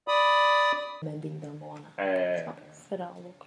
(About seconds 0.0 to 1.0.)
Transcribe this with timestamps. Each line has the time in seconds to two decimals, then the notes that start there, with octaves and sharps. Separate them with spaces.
0.08 D5 B5 D#6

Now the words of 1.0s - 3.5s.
mijn ding dan Moana. Eh, Ja, verhaal ook